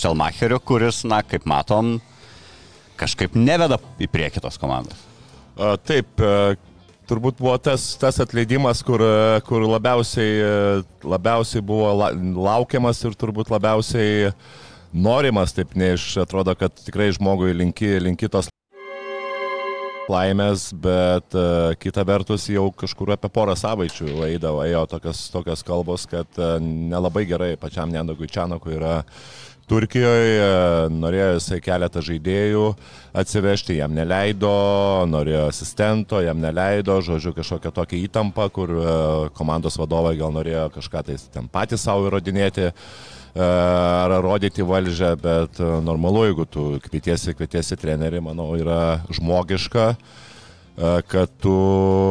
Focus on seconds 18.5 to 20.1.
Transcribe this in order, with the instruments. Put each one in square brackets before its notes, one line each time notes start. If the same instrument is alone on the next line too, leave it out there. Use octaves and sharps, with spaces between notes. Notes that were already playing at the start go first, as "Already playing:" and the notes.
[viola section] G4 C#5 C6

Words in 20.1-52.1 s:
laimės, bet uh, kita vertus jau kažkur apie porą savaičių eidavo, ėjo tokios, tokios kalbos, kad uh, nelabai gerai pačiam Nendogui Čianokui yra Turkijoje, norėjo jisai keletą žaidėjų atsivežti, jam neleido, norėjo asistento, jam neleido, žodžiu, kažkokia tokia įtampa, kur e, komandos vadovai gal norėjo kažką tai ten patys savo įrodinėti e, ar rodyti valdžią, bet e, normalu, jeigu tu kvietiesi, kvietiesi trenerių, manau, yra žmogiška kad tu